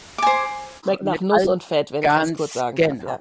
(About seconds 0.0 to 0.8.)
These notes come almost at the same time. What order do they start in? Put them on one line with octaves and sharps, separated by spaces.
D6 G#5 C5